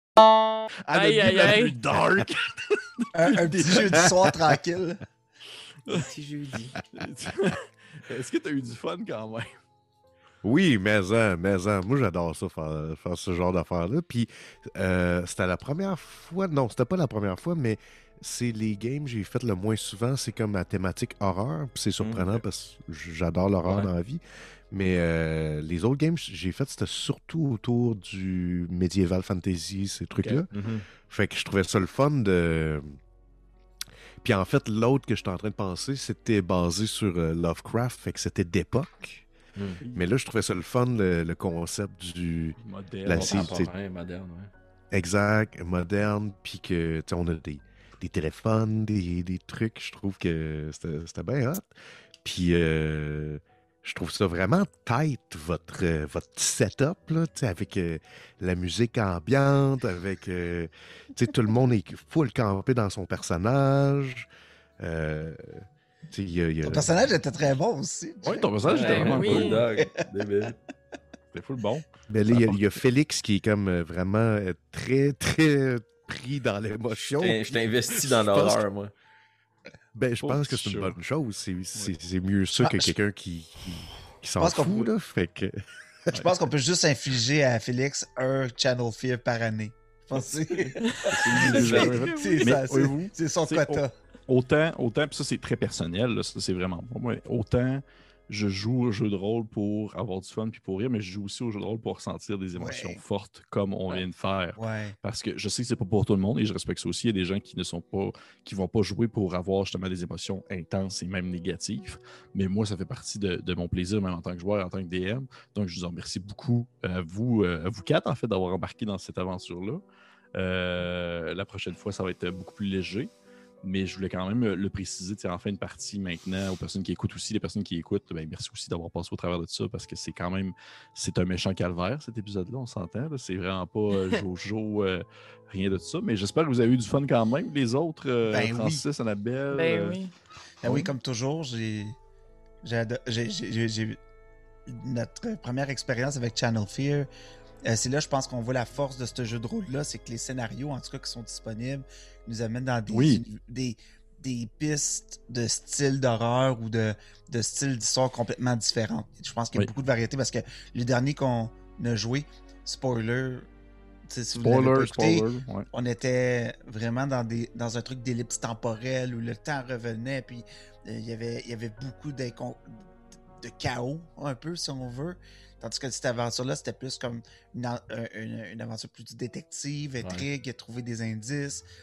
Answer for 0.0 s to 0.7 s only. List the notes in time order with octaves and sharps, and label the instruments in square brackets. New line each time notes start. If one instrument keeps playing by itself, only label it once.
[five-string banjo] A3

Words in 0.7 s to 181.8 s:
Aïe, game aïe, la aïe. plus dark. Un, un petit jeu du soir tranquille. Petit jeudi. Est-ce que t'as eu du fun quand même? Oui, mais en, mais en. Moi, j'adore ça, faire, faire ce genre d'affaires-là. Puis, euh, c'était la première fois. Non, c'était pas la première fois, mais c'est les games que j'ai fait le moins souvent. C'est comme ma thématique horreur. Puis c'est surprenant Mm. parce que j'adore l'horreur Ouais. dans la vie. Mais euh, les autres games que j'ai fait, c'était surtout autour du médiéval fantasy, ces trucs-là. Mhm. Fait que je trouvais ça le fun de. Puis en fait, l'autre que j'étais en train de penser, c'était basé sur euh, Lovecraft, fait que c'était d'époque. Mhm. Mais là, je trouvais ça le fun, le, le concept du Modèle. La- moderne, ouais. exact, moderne, puis que, tu sais, on a des, des téléphones, des, des trucs. Je trouve que c'était c'était bien hot. Puis euh, je trouve ça vraiment tight, votre, euh, votre setup, là, tu sais, avec euh, la musique ambiante, avec, euh, tu sais, tout le monde est full campé dans son personnage. Euh, y a- il y a- Ton personnage était très bon aussi. Oui, ton personnage était vraiment oui. cool. Débile. C'était full bon. Mais là, il y a- il y, a Félix qui est comme euh, vraiment euh, très, très pris dans l'émotion. J'étais investi dans Je l'horreur, moi. Ben, je pense que c'est une bonne chose. C'est mieux ça Ah, que je- quelqu'un qui, qui, qui s'en fout, peut- là. Fait que... Je pense qu'on peut juste infliger à Félix un Channel Fear par année. Je pense que c'est- son quota. Autant, autant, puis ça c'est très personnel, là, ça c'est vraiment pour moi. Autant je joue au jeu de rôle pour avoir du fun puis pour rire, mais je joue aussi au jeu de rôle pour ressentir des émotions Ouais. fortes comme on Ouais. vient de faire. Ouais. Parce que je sais que c'est pas pour tout le monde et je respecte ça aussi. Il y a des gens qui ne sont pas, qui vont pas jouer pour avoir justement des émotions intenses et même négatives. Mais moi, ça fait partie de, de mon plaisir, même en tant que joueur, et en tant que DM. Donc, je vous en remercie beaucoup à vous, euh, à vous quatre, en fait, d'avoir embarqué dans cette aventure-là. Euh, la prochaine fois, ça va être beaucoup plus léger. Mais je voulais quand même le préciser en fin de partie maintenant aux personnes qui écoutent aussi, les personnes qui écoutent, ben, merci aussi d'avoir passé au travers de ça parce que c'est quand même c'est un méchant calvaire cet épisode-là, on s'entend. là. C'est vraiment pas euh, Jojo, euh, rien de ça. Mais j'espère que vous avez eu du fun quand même. Les autres, euh, Ben oui. Francis, Annabelle. Ben euh, oui. Ben oui, Oui. comme toujours, j'ai. J'ai ado- j'ai- j'ai- j'ai- j'ai- Notre première expérience avec Channel Fear, euh, c'est là, je pense qu'on voit la force de ce jeu de rôle-là, c'est que les scénarios, en tout cas, qui sont disponibles, nous amènent dans des, Oui. des, des pistes de style d'horreur ou de, de style d'histoire complètement différentes. Je pense qu'il y a Oui. beaucoup de variété parce que le dernier qu'on a joué, spoiler, si vous pas Spoiler, écouté, spoiler. ouais. on était vraiment dans, des, dans un truc d'ellipse temporelle où le temps revenait, puis euh, il y avait il y avait beaucoup de chaos, un peu, si on veut. Tandis que cette aventure-là, c'était plus comme une, une- une aventure plus détective, intrigue, trouver des indices,